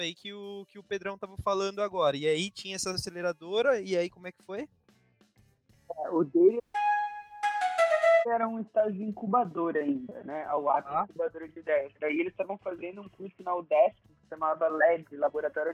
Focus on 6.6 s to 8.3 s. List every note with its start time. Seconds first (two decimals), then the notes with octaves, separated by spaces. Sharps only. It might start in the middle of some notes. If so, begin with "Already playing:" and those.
6.74 G#5
7.43 G#5
7.61 F#5
7.78 E5
7.90 D#5
8.02 E5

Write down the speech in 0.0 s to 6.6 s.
aí que o, que o Pedrão estava falando agora. E aí tinha essa aceleradora, e aí como é que foi? É, o dele